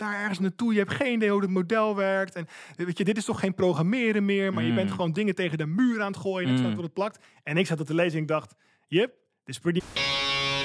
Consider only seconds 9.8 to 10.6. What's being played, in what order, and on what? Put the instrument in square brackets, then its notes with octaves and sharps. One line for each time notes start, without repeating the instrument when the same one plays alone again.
[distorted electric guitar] G#4 C#5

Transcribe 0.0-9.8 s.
daar ergens naartoe, je hebt geen idee hoe het model werkt. En weet je, dit is toch geen programmeren meer, maar je Mm. bent gewoon dingen tegen de muur aan het gooien en het Mm. tot het plakt. En ik zat het te lezen en ik dacht, yep, dit is pretty